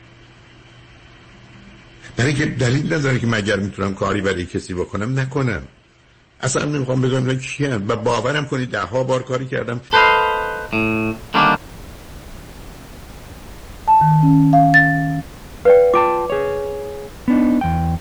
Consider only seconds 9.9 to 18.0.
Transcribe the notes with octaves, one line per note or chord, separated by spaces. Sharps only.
A4 B4 C5 D5 D#5 F5
A2
D3 D#3 G3 A#3 C#4 D4
A5
D#3
C#4
F5
A6
B4 D5 F5 G5
F4 G5 A5 D6
G#4 C#5
B3 D4 D#4
E2 G5